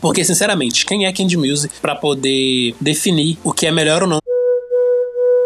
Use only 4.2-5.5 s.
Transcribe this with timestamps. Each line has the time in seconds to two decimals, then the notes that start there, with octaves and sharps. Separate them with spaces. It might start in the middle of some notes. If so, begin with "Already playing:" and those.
4.28 B4
4.71 B4
5.15 B4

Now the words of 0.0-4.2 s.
Porque, sinceramente, quem é Candy Muse para poder definir o que é melhor ou não